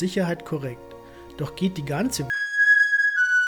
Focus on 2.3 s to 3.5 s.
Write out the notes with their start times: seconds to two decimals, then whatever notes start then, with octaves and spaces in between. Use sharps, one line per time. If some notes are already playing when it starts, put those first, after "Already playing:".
Already playing: G#6
3.16 F#6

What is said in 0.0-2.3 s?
Sicherheit korrekt, doch geht die ganze